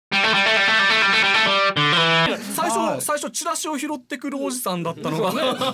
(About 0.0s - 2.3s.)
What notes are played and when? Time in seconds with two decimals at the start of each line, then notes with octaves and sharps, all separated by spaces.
0.13 G3
0.24 A3
0.34 G3
0.46 A3
0.57 G3
0.68 A3
0.79 G3
0.90 A3
1.02 G3
1.13 A3
1.24 G3
1.34 A3
1.46 G3
1.77 D3
1.92 F3
1.97 E3